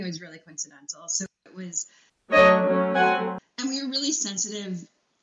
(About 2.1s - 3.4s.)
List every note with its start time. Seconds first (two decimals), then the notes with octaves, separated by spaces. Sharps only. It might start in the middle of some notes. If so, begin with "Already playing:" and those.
2.31 F#3 A3 D4 C#5 D#5
2.63 F#3 A3 C#4
2.94 F#3 A3 C4 F#5 G#5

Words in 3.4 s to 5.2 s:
and we were really sensitive,